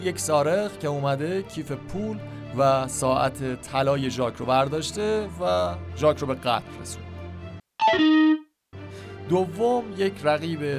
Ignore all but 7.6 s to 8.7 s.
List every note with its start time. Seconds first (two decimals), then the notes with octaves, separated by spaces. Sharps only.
7.82 A5
7.87 E5
7.93 F#4
7.99 D#4